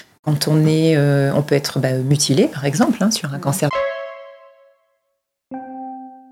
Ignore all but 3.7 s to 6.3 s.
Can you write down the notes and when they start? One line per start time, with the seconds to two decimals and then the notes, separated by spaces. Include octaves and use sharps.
3.71 C#5 E5 C6
5.51 C4 G5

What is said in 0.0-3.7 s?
quand on est, euh, on peut être bah, mutilé, par exemple, hein, sur un cancer